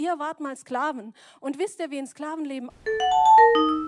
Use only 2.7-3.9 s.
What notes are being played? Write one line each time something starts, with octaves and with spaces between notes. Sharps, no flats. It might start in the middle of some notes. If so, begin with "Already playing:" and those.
A4
F#5
A5
A5
A#4
D#4
E6